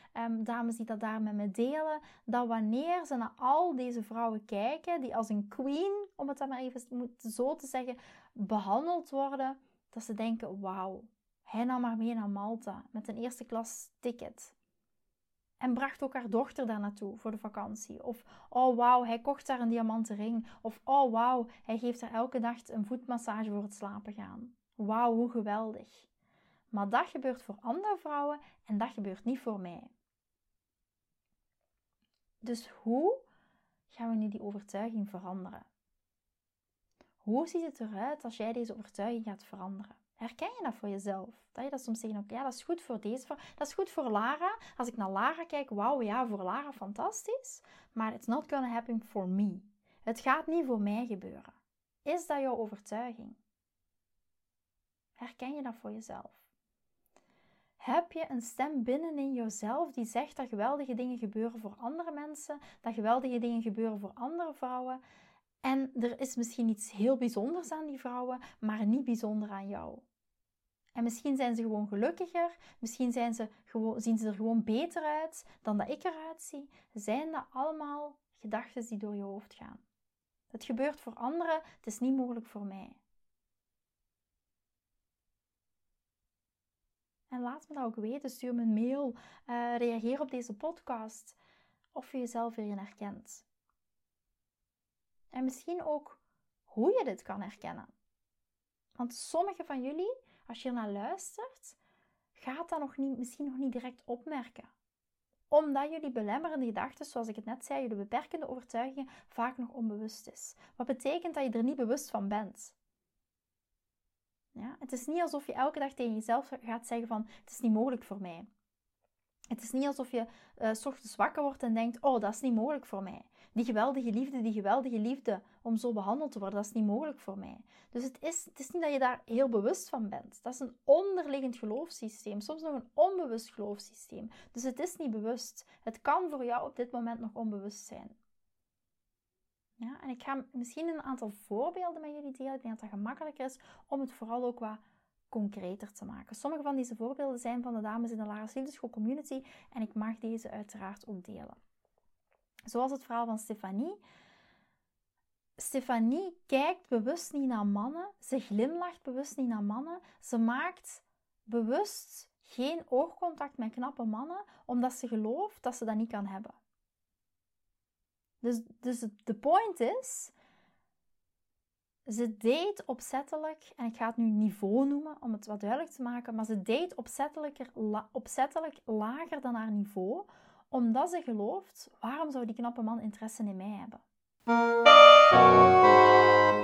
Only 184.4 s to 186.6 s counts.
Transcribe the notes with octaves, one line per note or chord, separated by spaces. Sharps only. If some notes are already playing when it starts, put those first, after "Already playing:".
A#3
D5 D#5 F5
F#2 B2 F#4 C#5
G#2 C5 B5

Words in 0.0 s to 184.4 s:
um, dames die dat daar met me delen, dat wanneer ze naar al deze vrouwen kijken, die als een queen, om het dan maar even zo te zeggen, behandeld worden, dat ze denken, wauw, hij nam maar mee naar Malta met een eerste klas ticket. En bracht ook haar dochter daar naartoe voor de vakantie. Of, oh wauw, hij kocht daar een diamanten ring. Of, oh wauw, hij geeft haar elke dag een voetmassage voor het slapen gaan. Wauw, hoe geweldig. Maar dat gebeurt voor andere vrouwen en dat gebeurt niet voor mij. Dus hoe gaan we nu die overtuiging veranderen? Hoe ziet het eruit als jij deze overtuiging gaat veranderen? Herken je dat voor jezelf? Dat je dat soms zegt, ja, dat is goed voor deze vrouw. Dat is goed voor Lara. Als ik naar Lara kijk, wauw, ja, voor Lara fantastisch. Maar it's not gonna happen for me. Het gaat niet voor mij gebeuren. Is dat jouw overtuiging? Herken je dat voor jezelf? Heb je een stem binnenin jezelf die zegt dat geweldige dingen gebeuren voor andere mensen, dat geweldige dingen gebeuren voor andere vrouwen, en er is misschien iets heel bijzonders aan die vrouwen, maar niet bijzonder aan jou. En misschien zijn ze gewoon gelukkiger, misschien zijn ze gewoon, zien ze er gewoon beter uit dan dat ik eruit zie. Zijn dat allemaal gedachten die door je hoofd gaan? Het gebeurt voor anderen, het is niet mogelijk voor mij. En laat me dat ook weten. Stuur me een mail. Uh, reageer op deze podcast. Of je jezelf hierin herkent. En misschien ook hoe je dit kan herkennen. Want sommige van jullie, als je naar luistert, gaat dat nog niet, misschien nog niet direct opmerken. Omdat jullie belemmerende gedachten, zoals ik het net zei, jullie beperkende overtuigingen, vaak nog onbewust is. Wat betekent dat je er niet bewust van bent. Ja? Het is niet alsof je elke dag tegen jezelf gaat zeggen van, het is niet mogelijk voor mij. Het is niet alsof je uh, s ochtends wakker wordt en denkt: Oh, dat is niet mogelijk voor mij. Die geweldige liefde, die geweldige liefde om zo behandeld te worden, dat is niet mogelijk voor mij. Dus het is, het is niet dat je daar heel bewust van bent. Dat is een onderliggend geloofssysteem, soms nog een onbewust geloofssysteem. Dus het is niet bewust. Het kan voor jou op dit moment nog onbewust zijn. Ja, en ik ga misschien een aantal voorbeelden met jullie delen. Ik denk dat dat gemakkelijker is om het vooral ook wat concreter te maken. Sommige van deze voorbeelden zijn van de dames in de Lagers Liefdeschool Community en ik mag deze uiteraard ook delen. Zoals het verhaal van Stefanie. Stefanie kijkt bewust niet naar mannen, ze glimlacht bewust niet naar mannen, ze maakt bewust geen oogcontact met knappe mannen, omdat ze gelooft dat ze dat niet kan hebben. Dus, dus de point is, ze deed opzettelijk, en ik ga het nu niveau noemen om het wat duidelijk te maken, maar ze deed opzettelijk, opzettelijk lager dan haar niveau, omdat ze gelooft, waarom zou die knappe man interesse in mij hebben?